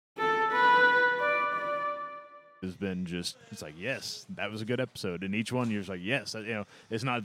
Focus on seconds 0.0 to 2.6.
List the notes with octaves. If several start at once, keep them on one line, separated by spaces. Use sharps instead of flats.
A4
B4
D5
D5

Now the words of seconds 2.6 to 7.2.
has been just it's like yes, that was a good episode, and each one you're just like yes, you know, it's not